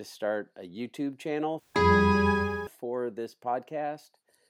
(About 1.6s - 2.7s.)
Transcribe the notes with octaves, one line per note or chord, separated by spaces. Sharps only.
F2 G3 G#4 G#5 B5